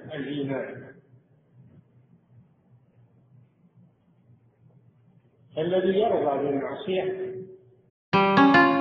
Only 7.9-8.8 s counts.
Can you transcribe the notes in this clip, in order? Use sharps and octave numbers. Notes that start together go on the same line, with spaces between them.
G3
C#4
F4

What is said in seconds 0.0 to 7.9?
الإيمان. الذي يرضى بالمعصية